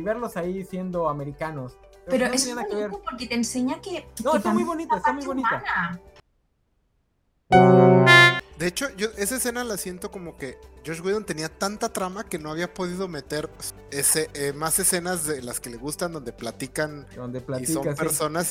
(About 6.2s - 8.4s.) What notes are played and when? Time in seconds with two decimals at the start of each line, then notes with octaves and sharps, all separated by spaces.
7.52 C3 F#3 F#5
8.07 F4